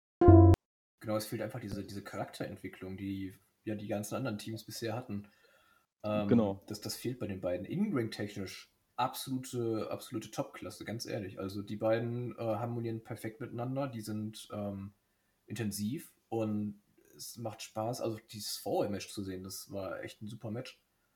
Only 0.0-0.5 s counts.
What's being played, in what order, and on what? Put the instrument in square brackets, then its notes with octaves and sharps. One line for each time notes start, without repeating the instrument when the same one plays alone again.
[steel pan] F4
[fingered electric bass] F#2 [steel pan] E4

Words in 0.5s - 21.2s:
Genau, es fehlt einfach diese, diese Charakterentwicklung, die ja die ganzen anderen Teams bisher hatten. Ähm, Genau. Das, das fehlt bei den beiden. In-Ring-technisch absolute, absolute Top-Klasse, ganz ehrlich. Also die beiden äh, harmonieren perfekt miteinander, die sind ähm, intensiv und es macht Spaß, also dieses Vorher-Match zu sehen, das war echt ein super Match.